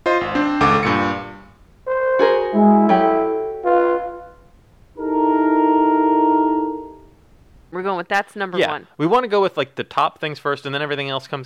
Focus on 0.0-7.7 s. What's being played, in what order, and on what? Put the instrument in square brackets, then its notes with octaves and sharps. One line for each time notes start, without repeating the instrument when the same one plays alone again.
[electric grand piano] F4 C5 D#5 C6
G#1
C4 D4 C5
G#1 C#2 A4 F#5 D6
G2 A#2 C#7
[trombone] C5
[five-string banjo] F#4 G#4 A#4
[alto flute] G#3 [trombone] E4
[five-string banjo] F#3 G4 [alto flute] A4
[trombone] F4 [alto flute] B4
[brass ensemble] D#4 E4 G4 A4 A#4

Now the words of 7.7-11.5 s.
We're going with that's number yeah, one. we want to go with like the top things first, and then everything else comes